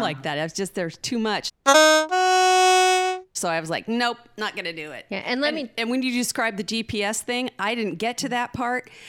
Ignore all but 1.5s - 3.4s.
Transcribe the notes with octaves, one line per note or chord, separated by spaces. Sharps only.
C#4
D#4
F#4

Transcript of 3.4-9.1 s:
So I was like, nope, not going to do it. Yeah, and let me- And when you describe the GPS thing, I didn't get to that part,